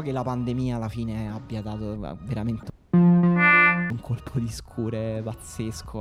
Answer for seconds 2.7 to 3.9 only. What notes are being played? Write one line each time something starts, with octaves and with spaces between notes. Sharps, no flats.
F3
F3
D4
F3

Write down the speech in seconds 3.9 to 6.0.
un colpo di scure pazzesco